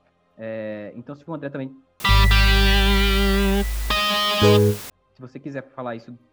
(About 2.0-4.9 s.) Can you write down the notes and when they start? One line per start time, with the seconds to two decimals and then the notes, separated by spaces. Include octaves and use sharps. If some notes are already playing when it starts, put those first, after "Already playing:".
2.05 G#1 G3 B6
2.31 G3
3.91 G#3 D#5
4.42 G#2 G#4 B4